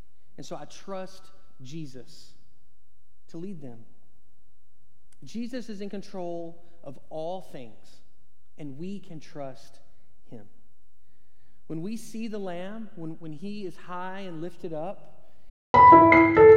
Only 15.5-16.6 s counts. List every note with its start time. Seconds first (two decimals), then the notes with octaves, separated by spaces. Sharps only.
15.74 B5
15.92 E4
16.12 C7
16.37 A4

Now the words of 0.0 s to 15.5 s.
And so I trust Jesus to lead them. Jesus is in control of all things, and we can trust him. When we see the Lamb, when, when he is high and lifted up,